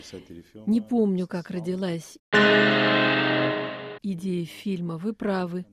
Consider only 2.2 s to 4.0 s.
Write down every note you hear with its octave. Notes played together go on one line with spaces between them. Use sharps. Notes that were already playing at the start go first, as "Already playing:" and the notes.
C3 G#3 D#4 F#6 A6